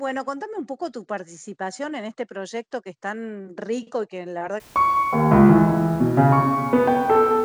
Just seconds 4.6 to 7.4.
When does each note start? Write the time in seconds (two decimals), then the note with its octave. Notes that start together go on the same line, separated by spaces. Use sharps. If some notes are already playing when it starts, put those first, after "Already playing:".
4.76 C#6
5.13 D#2
5.31 C#2
5.49 E3
6.00 B2
6.17 C#3
6.32 C#6
6.73 B3
6.87 G5
7.10 A4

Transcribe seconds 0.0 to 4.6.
bueno, contame un poco tu participación en este proyecto que es tan rico y que la verdad